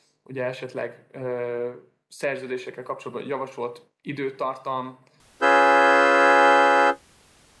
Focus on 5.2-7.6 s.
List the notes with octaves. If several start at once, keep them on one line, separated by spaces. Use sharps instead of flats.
C#4 F4 G#4 B4 E6 G6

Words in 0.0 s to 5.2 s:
ugye esetleg ö, szerződésekkel kapcsolatban javasolt időtartam,